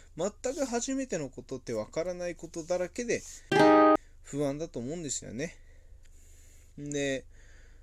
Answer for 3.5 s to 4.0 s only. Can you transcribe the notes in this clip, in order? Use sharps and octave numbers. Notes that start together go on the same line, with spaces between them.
D#4 G4 G#4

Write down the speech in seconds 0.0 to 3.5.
全く初めてのことってわからないことだらけで